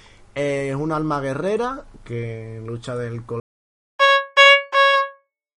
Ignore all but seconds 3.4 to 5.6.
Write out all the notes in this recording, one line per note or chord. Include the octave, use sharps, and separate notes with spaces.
C#5
C#5
C#5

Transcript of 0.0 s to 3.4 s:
Es un alma guerrera que lucha del,